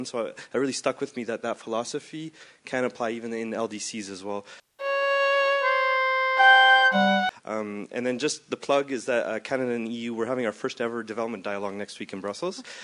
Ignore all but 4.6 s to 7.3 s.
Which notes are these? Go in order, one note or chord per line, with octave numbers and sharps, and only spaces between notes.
C#5
C5
G5 G6
G3 F#5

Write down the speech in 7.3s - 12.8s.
Um, and then just the plug is that uh, Canada and EU, we're having our first ever development dialogue next week in Brussels,